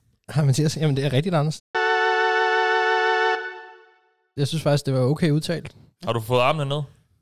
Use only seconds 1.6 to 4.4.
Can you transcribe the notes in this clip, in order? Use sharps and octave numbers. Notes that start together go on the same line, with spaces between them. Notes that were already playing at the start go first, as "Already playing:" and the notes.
F#4 A4